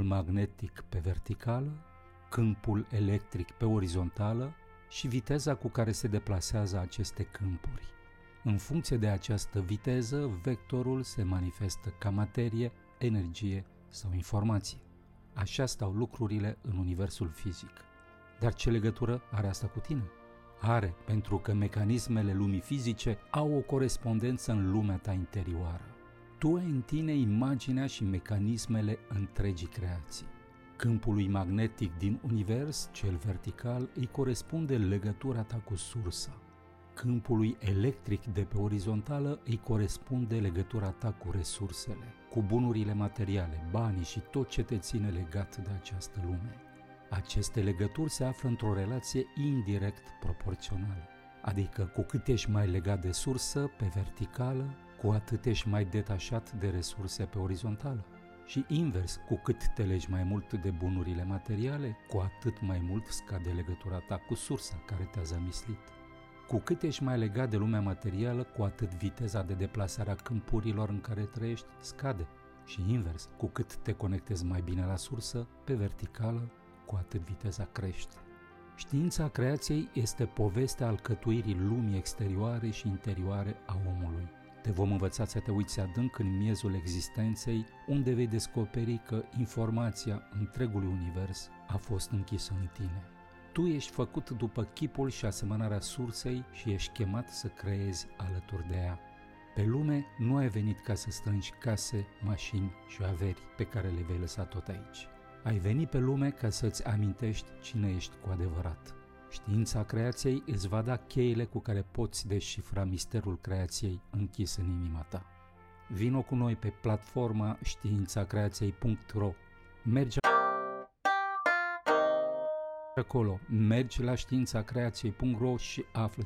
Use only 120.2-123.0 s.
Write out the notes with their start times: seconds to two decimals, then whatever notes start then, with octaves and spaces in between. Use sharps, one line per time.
120.24 C3 G3 A#3 G4
121.05 G4
121.46 F4
121.86 C3 D#3 A#3 D#4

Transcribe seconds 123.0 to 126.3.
acolo, mergi la științacreației.ro și află